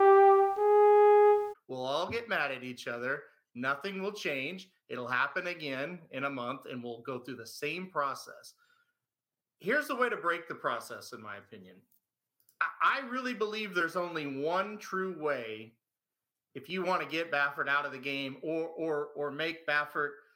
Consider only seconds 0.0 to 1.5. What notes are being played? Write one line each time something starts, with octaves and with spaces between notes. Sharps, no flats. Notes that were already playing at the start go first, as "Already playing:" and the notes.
Already playing: G4
G#4